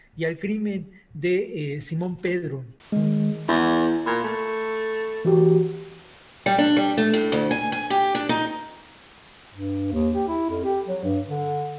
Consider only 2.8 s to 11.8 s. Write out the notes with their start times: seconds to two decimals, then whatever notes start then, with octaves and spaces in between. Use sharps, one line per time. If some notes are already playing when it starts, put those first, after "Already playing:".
2.92 D#3 G#3
3.49 E2 E4
4.06 A#2 B5 G#6
4.24 A3
5.25 E3 F#4 G4
6.46 G3
6.58 D4
6.77 G3
6.97 A3
7.13 A2
7.32 D2
7.51 G#5
7.72 G#5
7.90 G4
8.15 D4
8.29 D#4
9.54 G2
9.92 D#2
10.14 G4
10.28 E4
10.50 F2
10.64 G4
10.88 F#3
11.04 G2
11.27 D3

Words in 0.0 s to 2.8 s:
y al crimen de eh, Simón Pedro.